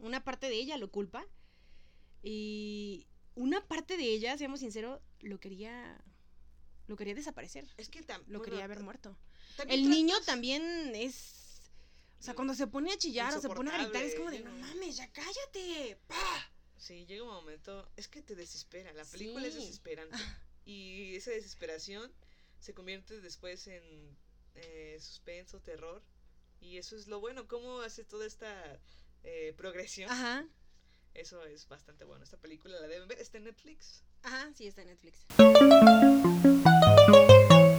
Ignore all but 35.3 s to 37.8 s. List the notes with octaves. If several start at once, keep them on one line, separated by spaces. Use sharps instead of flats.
A3 C#5
D5
C#4
E5
A3
F5
C#4
F3
C#4
E3 F#5
G#2 D#5
D5
G#3
C#5
G#2 C5
E3 C#5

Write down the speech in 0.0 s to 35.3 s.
Una parte de ella lo culpa. Y una parte de ella, seamos sinceros, lo quería. Lo quería desaparecer. Es que Lo bueno, quería haber muerto. El niño tratas- también es. O sea, cuando se pone a chillar o se pone a gritar, es como de, no mames, ya cállate. ¡Pah! Sí, llega un momento, es que te desespera, la película es desesperante. Y esa desesperación se convierte después en eh, suspenso, terror. Y eso es lo bueno, cómo hace toda esta eh, progresión. Ajá. Eso es bastante bueno. Esta película la deben ver, está en Netflix. Ajá, sí, está en Netflix.